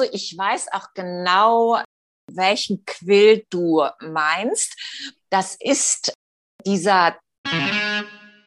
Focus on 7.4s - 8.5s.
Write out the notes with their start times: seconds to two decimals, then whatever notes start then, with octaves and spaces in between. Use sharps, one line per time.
7.46 C#4
7.52 E3
7.58 C#3
7.65 G3
7.71 G#3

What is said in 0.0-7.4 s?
Ich weiß auch genau, welchen Quill du meinst. Das ist dieser